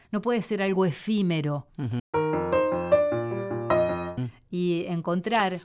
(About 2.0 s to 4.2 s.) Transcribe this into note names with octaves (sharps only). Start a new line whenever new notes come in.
D#3 A#4
F2
D#4 C5
F2
D4 D5
A#2
G3
A#2
F2 D#5
F2